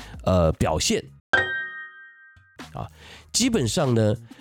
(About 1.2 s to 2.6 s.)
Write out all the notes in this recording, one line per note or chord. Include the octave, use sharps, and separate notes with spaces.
G6 A#6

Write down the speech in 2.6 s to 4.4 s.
啊，基本上呢，